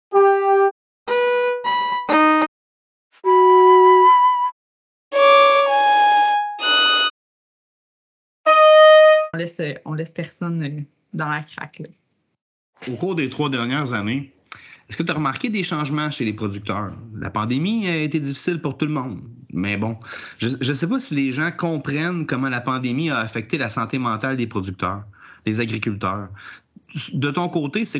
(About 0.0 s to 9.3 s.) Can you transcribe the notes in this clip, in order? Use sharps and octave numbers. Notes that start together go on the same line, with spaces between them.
G4
B4
B5
D#4
F#4 B5
C#5 D6
G#5
D#6 F#6
D#5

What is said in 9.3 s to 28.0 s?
laisse, on laisse personne euh, dans la craque. Au cours des trois dernières années, est-ce que tu as remarqué des changements chez les producteurs? La pandémie a été difficile pour tout le monde. Mais bon, je ne sais pas si les gens comprennent comment la pandémie a affecté la santé mentale des producteurs, des agriculteurs. De ton côté, c'est